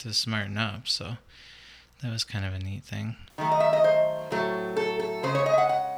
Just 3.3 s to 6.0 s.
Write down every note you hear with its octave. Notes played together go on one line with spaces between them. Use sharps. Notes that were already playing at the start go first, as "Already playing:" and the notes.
D#3 F#3 A3
D#5
E5
D#5
C5
A2 F#3 A3
A4
A4
C#3 G#3 C5
C#5
D#5
E5
F#5
F#5